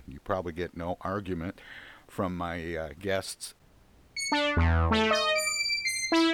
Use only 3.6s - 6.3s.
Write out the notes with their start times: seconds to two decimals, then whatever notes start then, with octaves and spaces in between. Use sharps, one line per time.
4.16 C#7
4.32 D4
4.57 E2
4.91 A3
5.11 D#5
5.35 D7
5.85 C7
6.12 E4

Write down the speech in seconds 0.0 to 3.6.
You probably get no argument from my uh, guests